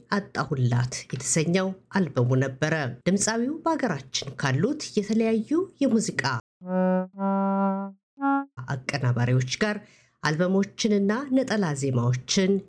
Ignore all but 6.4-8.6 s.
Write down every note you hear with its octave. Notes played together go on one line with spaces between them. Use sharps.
F#3
G3
C#4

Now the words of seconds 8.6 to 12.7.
አቀናባሪዎች ጋር አልበሞችንና ነጠላ ዜማዎችን